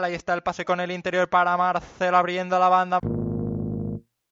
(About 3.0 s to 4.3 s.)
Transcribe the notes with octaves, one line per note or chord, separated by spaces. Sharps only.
G#1 A#2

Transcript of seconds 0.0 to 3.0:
Ahí está el pase con el interior para Marcelo abriendo la banda.